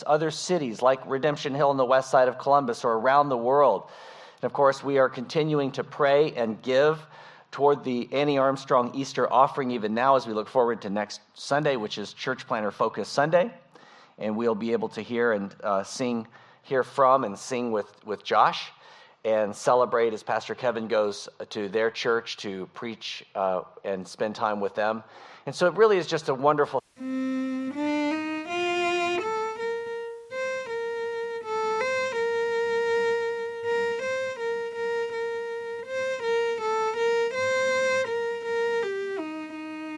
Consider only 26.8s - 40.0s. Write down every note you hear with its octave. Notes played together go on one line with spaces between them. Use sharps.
C4
D4
D#4
F4
A4
A#4
C5
A#4
A4
C5
A#4
A#4
C5
A#4
A#4
A#4
C5
A#4
A4
A#4
C5
A#4
A#4
G4
D#4
D#4